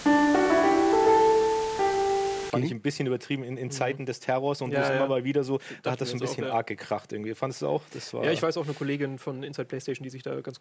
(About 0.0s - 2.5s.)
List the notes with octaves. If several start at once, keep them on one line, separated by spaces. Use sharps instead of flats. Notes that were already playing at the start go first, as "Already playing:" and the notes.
D4
F#4
E4
G4
A4
A4
G4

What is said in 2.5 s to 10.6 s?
Fand ich ein bisschen übertrieben in, in Zeiten des Terrors und ja, ja. immer mal wieder so, da hat das so ein bisschen auch, ja. arg gekracht irgendwie. Fandest du auch? Das war ja, ich weiß auch eine Kollegin von Inside PlayStation, die sich da ganz